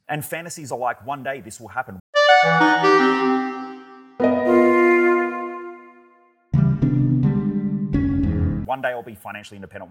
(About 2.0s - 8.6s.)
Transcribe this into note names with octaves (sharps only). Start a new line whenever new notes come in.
D5
F#5
E3
D#4
G4
C4
B3 A#4 D#5
F4
C#3 E3 F3 G3
C3 D#3 B3 D4
D3 G3 G#3
F1 C#4
F1 E2 G#2